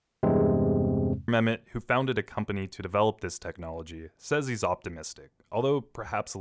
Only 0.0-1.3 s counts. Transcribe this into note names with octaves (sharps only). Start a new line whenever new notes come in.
E2 G2 C3 G#3 C4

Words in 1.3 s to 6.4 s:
Memmott, who founded a company to develop this technology, says he's optimistic, although perhaps a